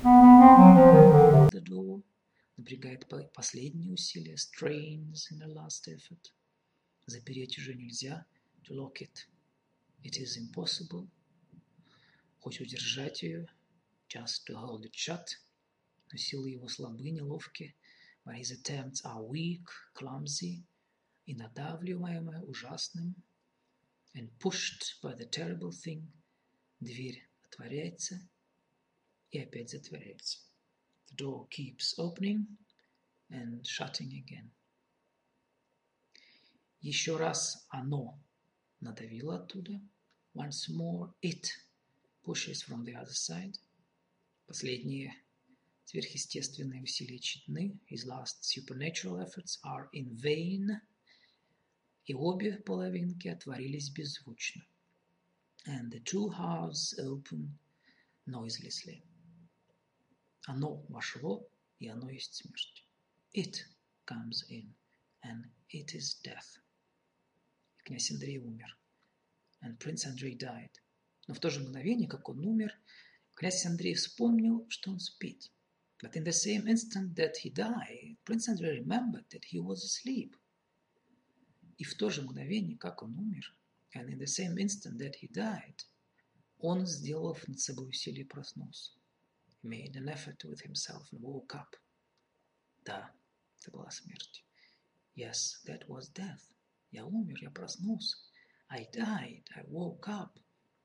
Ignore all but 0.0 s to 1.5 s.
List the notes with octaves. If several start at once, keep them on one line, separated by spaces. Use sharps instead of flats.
B3
B3
C4
F#3
F3
D#3
D3
C3